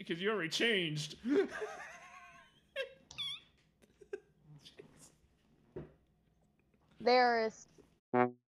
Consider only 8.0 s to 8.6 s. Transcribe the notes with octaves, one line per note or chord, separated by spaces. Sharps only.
B2